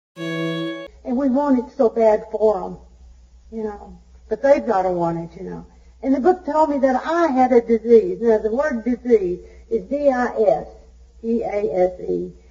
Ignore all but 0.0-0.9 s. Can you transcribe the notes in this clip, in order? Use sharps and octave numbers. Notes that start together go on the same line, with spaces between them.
E3 C#5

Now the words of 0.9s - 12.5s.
and we want it so bad for them, you know. But they've got to want it, you know. And the book told me that I had a disease. Now, the word disease is D-I-S. E-A-S-E.